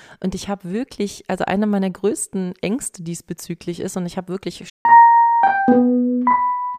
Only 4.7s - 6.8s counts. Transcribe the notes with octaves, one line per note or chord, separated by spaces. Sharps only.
A#5
G5
B3
B5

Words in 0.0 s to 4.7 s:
Und ich habe wirklich, also eine meiner größten Ängste diesbezüglich ist und ich habe wirklich